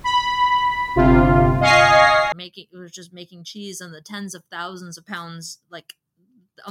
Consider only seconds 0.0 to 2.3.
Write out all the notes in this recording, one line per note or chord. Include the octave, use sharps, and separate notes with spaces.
B5
G1 C3 F4
D#5 F5 G#5 C#6 A#6 C7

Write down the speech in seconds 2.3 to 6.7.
making which is making cheese in the tens of thousands of pounds like a